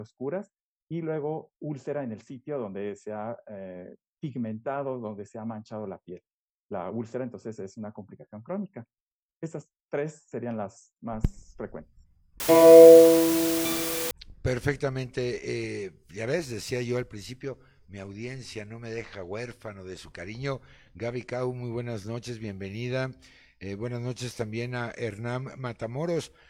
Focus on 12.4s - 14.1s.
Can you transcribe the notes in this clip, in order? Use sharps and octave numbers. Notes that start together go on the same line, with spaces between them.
E3
D6